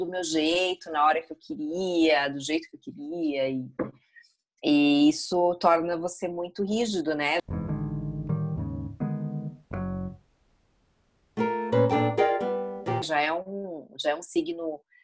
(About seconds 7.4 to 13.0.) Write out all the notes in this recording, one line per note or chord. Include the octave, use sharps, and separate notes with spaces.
F1 E2 G#2
A1 D3 D#3 G#3
A2 D3 D#3 G3
D#2 G#2 C#3
D3 D#3 G#3 B3
F#1 B2 F#3
A3 F4 A#4
A#2 C#4 B4 C5
A#2 D4 A4 G5 A5
F4 G#4 A#4 D5 D#5 G5
G3 B3
D#2 A#2 F3 G4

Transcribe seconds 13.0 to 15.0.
Já é um, já é um signo